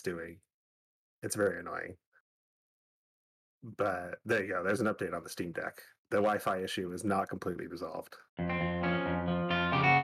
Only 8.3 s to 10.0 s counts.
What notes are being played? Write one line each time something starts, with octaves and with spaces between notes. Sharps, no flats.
F2
C4
F2
F3 C#4
F2
F3
F2 F4
C#3 G4
F#4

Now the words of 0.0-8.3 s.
doing. It's very annoying. But there you go. There's an update on the Steam Deck. The Wi Fi issue is not completely resolved.